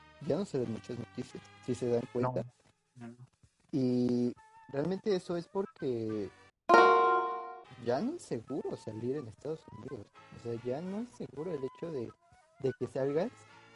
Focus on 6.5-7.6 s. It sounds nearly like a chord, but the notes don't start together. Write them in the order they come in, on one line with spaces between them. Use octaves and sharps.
F4 A#4 F#4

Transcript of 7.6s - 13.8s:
ya no es seguro salir en Estados Unidos. O sea, ya no es seguro el hecho de, de que salgas,